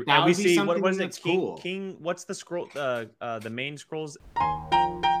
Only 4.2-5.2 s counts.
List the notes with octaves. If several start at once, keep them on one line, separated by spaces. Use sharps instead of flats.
A#5
D#2 G#5 C6
F3 G5 A#5
G5 A#5